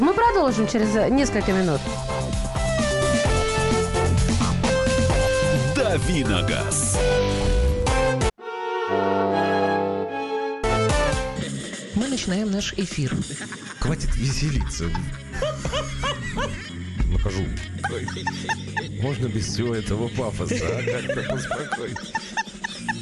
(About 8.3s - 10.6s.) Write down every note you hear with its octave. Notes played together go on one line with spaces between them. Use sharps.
F#4 A4 A#4
G2
E3 A4 G#5
A4
C#4 A4 G#5